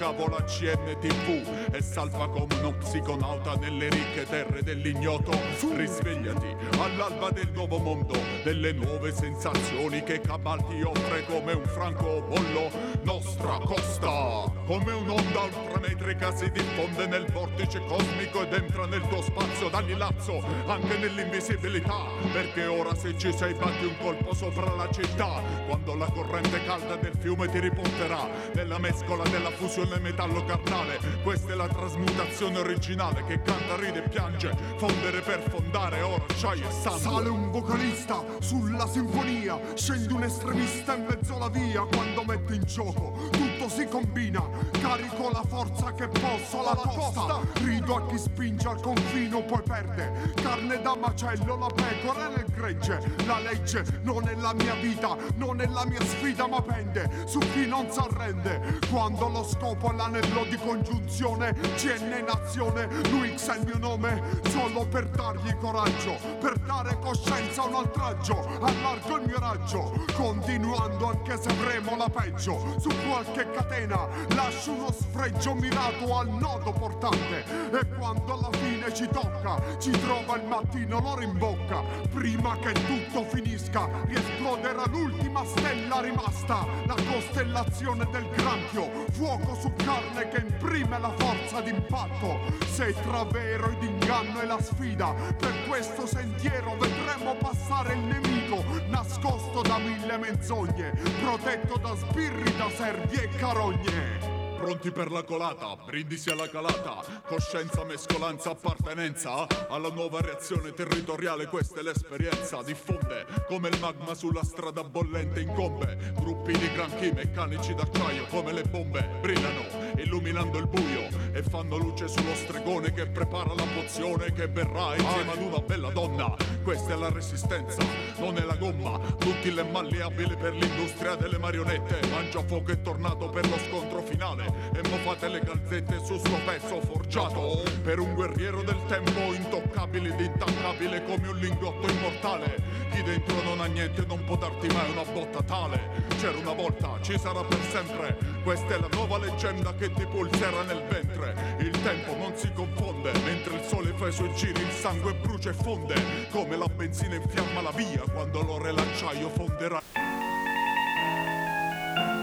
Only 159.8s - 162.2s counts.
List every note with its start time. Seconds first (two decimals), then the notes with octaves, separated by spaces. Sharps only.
159.96 F#3 A#3 C#4 A5
160.21 A#5
160.46 A5
160.56 A#5
160.66 A5
160.76 A#5
160.87 A5
160.96 E3 G#3 C#4 A#5
161.07 A5
161.17 A#5
161.27 A5
161.47 G#5
161.72 F#5
161.97 F3 A3 C4 F5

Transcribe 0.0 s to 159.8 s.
capo la CNTV E salva come uno psiconauta nelle ricche terre dell'ignoto. Risvegliati all'alba del nuovo mondo Delle nuove sensazioni che Cabal ti offre come un francobollo Nostra costa Come un'onda ultrametrica si diffonde nel vortice cosmico Ed entra nel tuo spazio, dagli lazzo anche nell'invisibilità. Perché ora se ci sei batti un colpo sopra la città Quando la corrente calda del fiume ti riporterà Nella mescola della fusione metallo-carnale Questa è la trasmutazione originale Che canta, ride e piange. Fondere per fondare, oro, acciaio e sangue Sale un vocalista sulla sinfonia, scende un estremista in mezzo alla via quando metto in gioco. Tutto si combina, carico la forza che posso alla costa. Rido a chi spinge al confino, poi perde. Carne da macello, la pecora nel gregge. La legge non è la mia vita, non è la mia sfida, ma pende su chi non s'arrende. Quando lo scopo è l'anello di congiunzione, CN in azione, l'UX è il mio nome, solo per dargli coraggio, per dare coscienza a un oltraggio, allargo il mio raggio, continuando anche se avremo la peggio, su qualche catena lascio uno sfregio mirato al nodo portante. E quando alla fine ci tocca, ci trova il mattino l'oro in bocca, prima che tutto finisca, riesploderà l'ultima stella rimasta, la costellazione del granchio, fuoco su carne che imprime la forza d'impatto, se tra vero ed inganno è la sfida, per questo sentiero vedremo passare il nemico, nascosto da mille menzogne, protetto da sbirri, da servi e carogne. Pronti per la colata, brindisi alla calata, coscienza, mescolanza, appartenenza alla nuova reazione territoriale, questa è l'esperienza, diffonde come il magma sulla strada bollente incombe, gruppi di granchi meccanici d'acciaio come le bombe, brillano illuminando il buio e fanno luce sullo stregone che prepara la pozione che verrà insieme ad una bella donna, questa è la resistenza, non è la gomma, tutti le malleabili per l'industria delle marionette, mangia fuoco è tornato per lo scontro finale. E mo fate le calzette su sto pezzo forgiato. Per un guerriero del tempo intoccabile ed intaccabile come un lingotto immortale chi dentro non ha niente non può darti mai una botta tale. C'era una volta ci sarà per sempre. Questa è la nuova leggenda che ti pulserà nel ventre. Il tempo non si confonde mentre il sole fa i suoi giri il sangue brucia e fonde. Come la benzina infiamma la via quando l'oro e l'acciaio fonderà